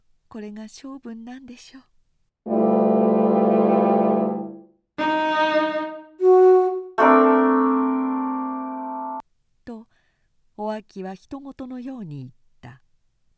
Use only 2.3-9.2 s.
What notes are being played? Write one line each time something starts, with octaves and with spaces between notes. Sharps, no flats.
D2 G3 A3 E4 F4 B4
D#4
F#4
A3 C4 D4 A#4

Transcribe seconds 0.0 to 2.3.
これが性分なんでしょう。